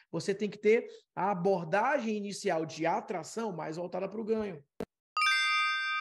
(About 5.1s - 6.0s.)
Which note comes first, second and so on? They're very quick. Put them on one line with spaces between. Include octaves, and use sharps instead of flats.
D#6 D7 G6 C7